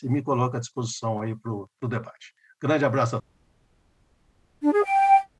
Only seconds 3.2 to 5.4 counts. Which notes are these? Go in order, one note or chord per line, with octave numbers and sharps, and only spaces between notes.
D4
G#4
G5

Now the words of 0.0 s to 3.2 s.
e me coloco à disposição aí para o debate. Grande abraço a